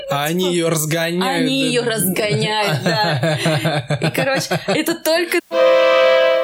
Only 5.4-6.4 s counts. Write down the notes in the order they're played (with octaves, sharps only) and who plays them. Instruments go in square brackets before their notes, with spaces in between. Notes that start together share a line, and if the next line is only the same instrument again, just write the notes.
[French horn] E4 [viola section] C5 D5 D#5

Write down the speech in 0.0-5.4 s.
а они ее разгоняют. они да? ее разгоняют, да. И, короче, это только